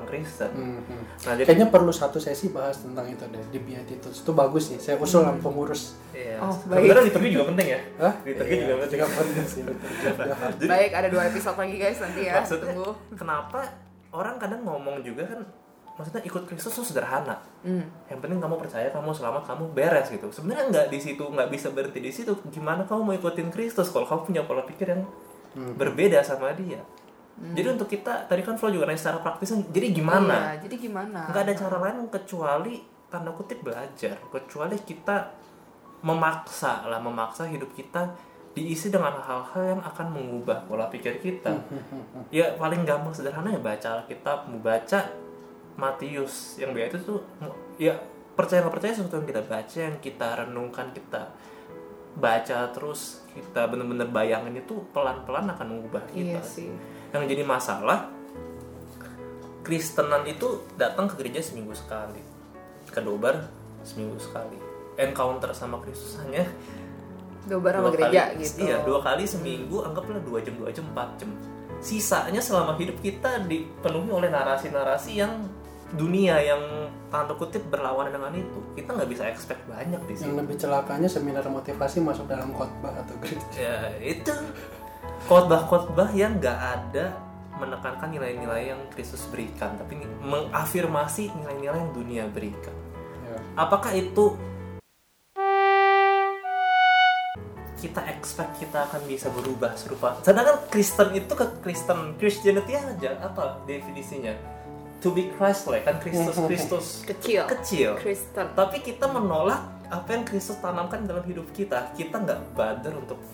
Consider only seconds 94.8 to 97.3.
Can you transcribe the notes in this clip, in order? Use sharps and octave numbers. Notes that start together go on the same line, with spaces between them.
G4
F#5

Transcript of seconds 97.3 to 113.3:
kita expect kita akan bisa berubah serupa? Sedangkan Kristen itu ke Kristen Christianity aja apa definisinya to be Christ-like kan Kristus Kristus Kecil. kecil Kristen. tapi kita menolak apa yang Kristus tanamkan dalam hidup kita kita nggak bother untuk